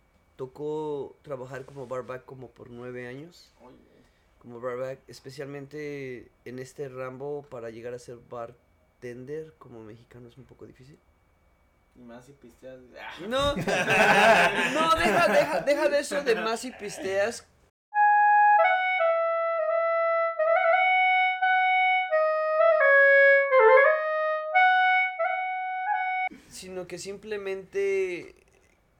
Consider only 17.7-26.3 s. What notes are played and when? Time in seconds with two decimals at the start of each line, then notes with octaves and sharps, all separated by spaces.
17.95 G#5
18.58 E5
18.64 F#5
19.00 E5
19.59 D#5
19.69 E5
20.39 D#5
20.46 E5
20.56 F#5
20.64 E5
20.73 F#5
21.42 F#5
22.11 D#5
22.60 E5
22.71 D#5
22.81 C#5
23.51 C5
23.59 A4
23.68 C5
23.77 C#5
23.86 D#5
24.55 F#5
25.19 E5
25.25 F#5
25.87 G#5
25.93 F#5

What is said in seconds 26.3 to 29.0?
sino que simplemente